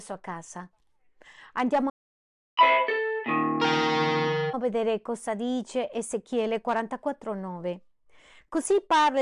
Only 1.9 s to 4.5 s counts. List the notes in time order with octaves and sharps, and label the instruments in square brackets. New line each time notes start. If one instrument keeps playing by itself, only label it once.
[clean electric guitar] C5 E5 B5
A4
A#2 D#3
[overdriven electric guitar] A#4 G5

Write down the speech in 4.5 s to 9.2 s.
a vedere cosa dice Ezechiele 44:9. Così parla